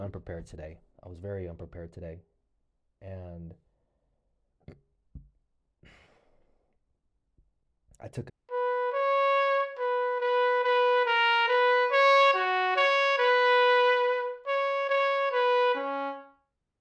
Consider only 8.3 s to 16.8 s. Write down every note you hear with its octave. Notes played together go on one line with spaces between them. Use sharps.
B4
C#5
B4
B4
B4
A#4
B4
C#5
F#4
C#5
B4
C#5
C#5
B4
C#4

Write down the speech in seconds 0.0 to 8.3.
unprepared today i was very unprepared today and i took